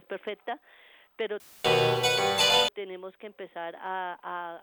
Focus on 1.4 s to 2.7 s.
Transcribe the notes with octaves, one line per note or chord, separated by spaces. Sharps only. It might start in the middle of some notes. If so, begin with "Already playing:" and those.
D#2 B2 B3
B4 F#5 C#6
G2
B4 D5 D#5 A5 C6
B3 B4 F5